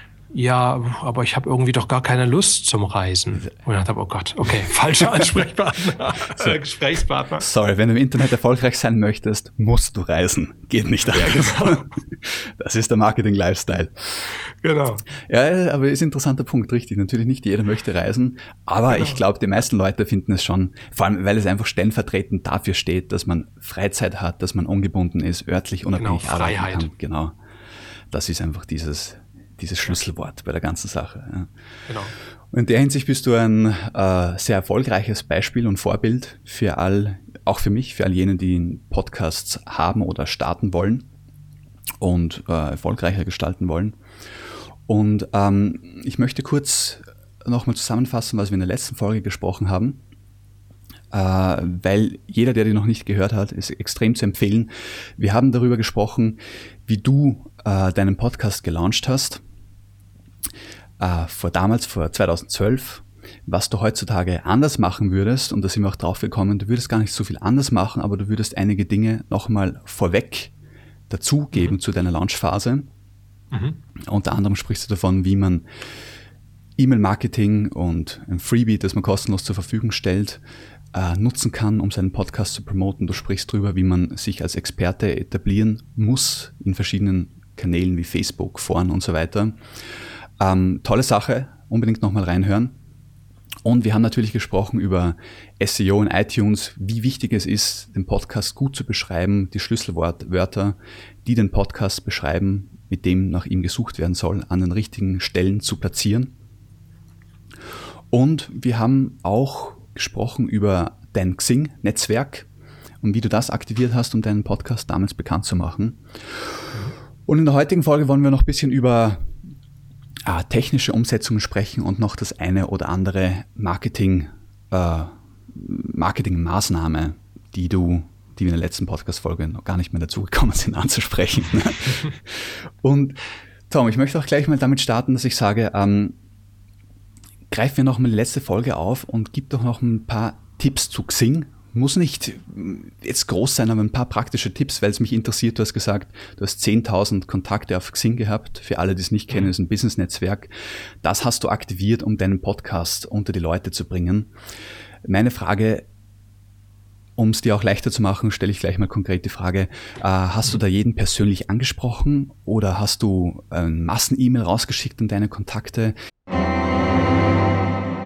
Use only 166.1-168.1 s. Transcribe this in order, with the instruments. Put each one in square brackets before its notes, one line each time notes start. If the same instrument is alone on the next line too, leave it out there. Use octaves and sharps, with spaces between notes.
[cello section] E2 G2 F#3 C4